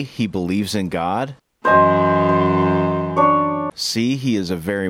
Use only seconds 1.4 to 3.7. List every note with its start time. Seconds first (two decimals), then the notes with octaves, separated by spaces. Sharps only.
1.65 F#2 E3 C5 D#5 G#5
2.29 C5
3.17 D4 C#5